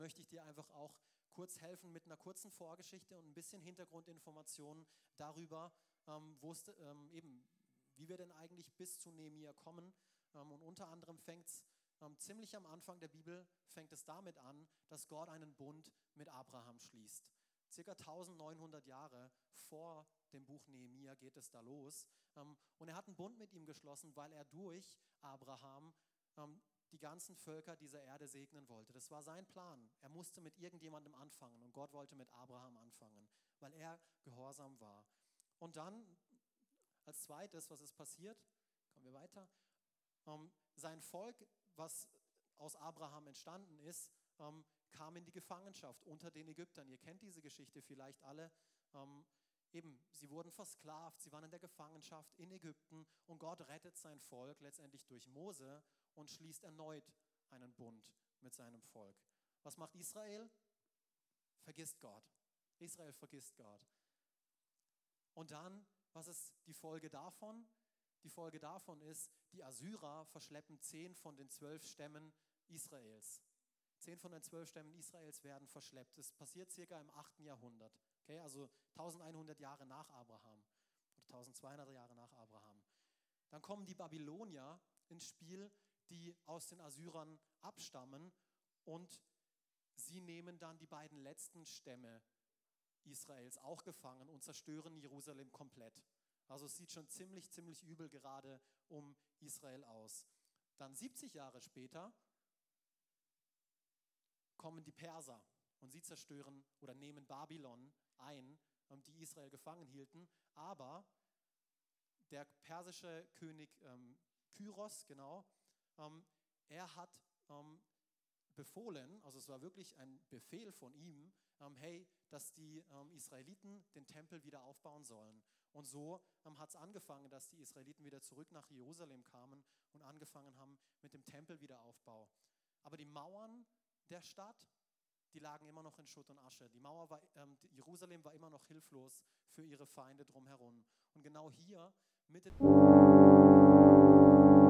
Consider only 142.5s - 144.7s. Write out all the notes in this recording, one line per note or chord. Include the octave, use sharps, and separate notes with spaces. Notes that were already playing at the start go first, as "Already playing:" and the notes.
G2 D3 G3 C#4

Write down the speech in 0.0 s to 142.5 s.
möchte ich dir einfach auch kurz helfen mit einer kurzen Vorgeschichte und ein bisschen Hintergrundinformationen darüber, ähm, ähm, eben, wie wir denn eigentlich bis zu Nehemiah kommen. Ähm, und unter anderem fängt es ziemlich am Anfang der Bibel fängt es damit an, dass Gott einen Bund mit Abraham schließt. Circa 1900 Jahre vor dem Buch Nehemia geht es da los. Ähm, und er hat einen Bund mit ihm geschlossen, weil er durch Abraham ähm, die ganzen Völker dieser Erde segnen wollte. Das war sein Plan. Er musste mit irgendjemandem anfangen und Gott wollte mit Abraham anfangen, weil er gehorsam war. Und dann, als zweites, was ist passiert? Kommen wir weiter. Ähm, sein Volk, was aus Abraham entstanden ist, kam in die Gefangenschaft unter den Ägyptern. Ihr kennt diese Geschichte vielleicht alle. Eben, sie wurden versklavt, sie waren in der Gefangenschaft in Ägypten und Gott rettet sein Volk letztendlich durch Mose und schließt erneut einen Bund mit seinem Volk. Was macht Israel? Vergisst Gott. Israel vergisst Gott. Und dann, was ist die Folge davon? Die Folge davon ist, die Assyrer verschleppen zehn von den zwölf Stämmen Israels. Zehn von den zwölf Stämmen Israels werden verschleppt. Das passiert circa im 8. Jahrhundert. Okay, also 1100 Jahre nach Abraham oder 1200 Jahre nach Abraham. Dann kommen die Babylonier ins Spiel, die aus den Assyrern abstammen und sie nehmen dann die beiden letzten Stämme Israels auch gefangen und zerstören Jerusalem komplett. Also es sieht schon ziemlich, ziemlich übel gerade um Israel aus. Dann 70 Jahre später kommen die Perser und sie zerstören oder nehmen Babylon ein, ähm, die Israel gefangen hielten. Aber der persische König ähm, Kyros, genau, ähm, er hat ähm, befohlen, also es war wirklich ein Befehl von ihm, ähm, hey, dass die ähm, Israeliten den Tempel wieder aufbauen sollen. Und so hat es angefangen, dass die Israeliten wieder zurück nach Jerusalem kamen und angefangen haben mit dem Tempelwiederaufbau. Aber die Mauern der Stadt, die lagen immer noch in Schutt und Asche. Die Mauer war, ähm, Jerusalem war immer noch hilflos für ihre Feinde drumherum. Und genau hier, Mitte